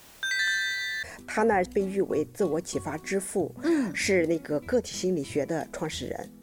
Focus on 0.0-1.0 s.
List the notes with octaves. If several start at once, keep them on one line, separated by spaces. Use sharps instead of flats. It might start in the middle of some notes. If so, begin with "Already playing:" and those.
G6
B6
A6
G6